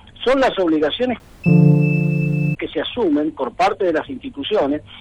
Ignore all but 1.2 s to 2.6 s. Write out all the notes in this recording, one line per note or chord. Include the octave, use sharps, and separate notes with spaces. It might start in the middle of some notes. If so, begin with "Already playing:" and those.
D3 F3 E7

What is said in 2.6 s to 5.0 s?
que se asumen por parte de las instituciones